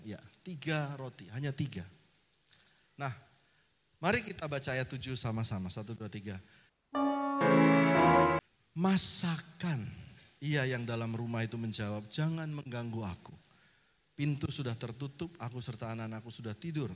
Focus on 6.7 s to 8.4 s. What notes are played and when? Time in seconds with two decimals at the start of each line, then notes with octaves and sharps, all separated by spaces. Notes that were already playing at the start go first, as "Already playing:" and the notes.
6.95 C#4 D5
7.41 C#3 E3 A3 E4 C5 C#5
7.94 E2 D#3 F4 B5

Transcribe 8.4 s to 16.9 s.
Masakan. Ia yang dalam rumah itu menjawab, jangan mengganggu aku. Pintu sudah tertutup, aku serta anak-anakku sudah tidur.